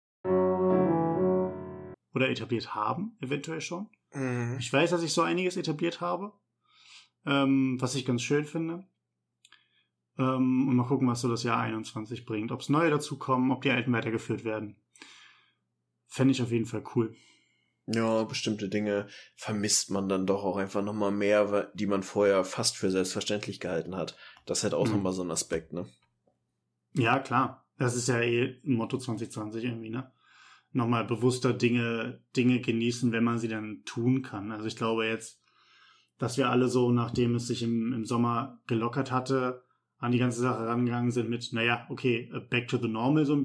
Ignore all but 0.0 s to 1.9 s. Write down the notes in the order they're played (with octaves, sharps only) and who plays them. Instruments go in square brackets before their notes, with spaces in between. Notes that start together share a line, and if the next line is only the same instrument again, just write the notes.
[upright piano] F#2 [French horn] F#3
[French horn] F#3
[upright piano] D3 A3 E4
[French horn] E3
[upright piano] F#2 [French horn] F#3